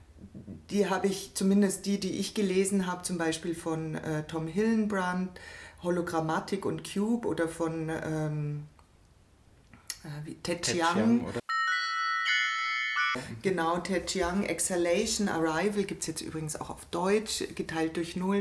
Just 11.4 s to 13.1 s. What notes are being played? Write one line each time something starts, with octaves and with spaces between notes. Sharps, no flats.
E6 A#6
F#6 B6
F#6 A6 C7 C#7 F#7 G7
B6
D6 F#6 C#7 D7